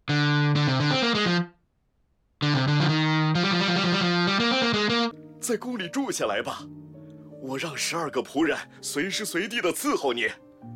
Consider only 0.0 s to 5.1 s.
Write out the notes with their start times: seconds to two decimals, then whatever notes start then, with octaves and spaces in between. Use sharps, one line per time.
0.09 D3
0.56 D3
0.67 C3
0.80 D3
0.91 C4
1.02 A#3
1.15 G#3
1.26 F3
2.42 D3
2.54 C3
2.68 D3
2.80 F3
2.89 D#3
3.35 F3
3.43 G3
3.51 F3
3.60 G3
3.68 F3
3.76 G3
3.84 F3
3.92 G3
4.01 F3
4.27 G3
4.40 A#3
4.51 C4
4.62 A#3
4.74 G#3
4.89 A#3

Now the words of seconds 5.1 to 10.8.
在宫里住下来吧。我让十二个仆人随时随地的伺候你。